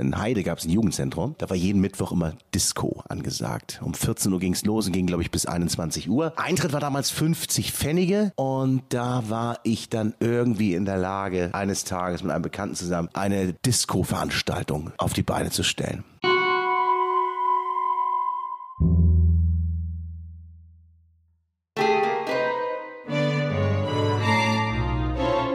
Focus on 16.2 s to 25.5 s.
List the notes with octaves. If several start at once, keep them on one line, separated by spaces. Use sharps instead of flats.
F#4 B5 C6
E2 F#3
A3 G4 G#4
A#3
D#4 B4 C5
D3 B3 D5
G2 G#3 C#5
G#2 B2 D3 F#3 B5
A2 C#4 A5 A#5 D6 C7
B1 D#4 F4
C#4 E4 F4 A4 C5 C#5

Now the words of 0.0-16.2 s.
In Heide gab es ein Jugendzentrum. Da war jeden Mittwoch immer Disco angesagt. Um 14 Uhr ging es los und ging, glaube ich, bis 21 Uhr. Eintritt war damals 50 Pfennige und da war ich dann irgendwie in der Lage, eines Tages mit einem Bekannten zusammen eine Disco-Veranstaltung auf die Beine zu stellen.